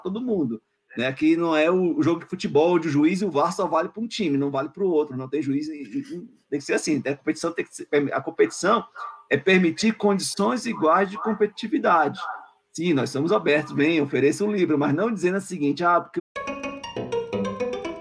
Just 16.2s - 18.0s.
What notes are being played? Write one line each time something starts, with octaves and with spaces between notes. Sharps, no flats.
C#5
C#4
C#4
A#5
B1
A#4
G2
C5
B3
G4
E4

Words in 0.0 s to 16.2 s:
todo mundo. Né? Aqui não é o jogo de futebol onde o juiz e o VAR só vale para um time, não vale para o outro. Não tem juiz. E, tem que ser assim. A competição, tem que ser, a competição é permitir condições iguais de competitividade. Sim, nós estamos abertos, bem, ofereça um livro, mas não dizendo o seguinte, ah, porque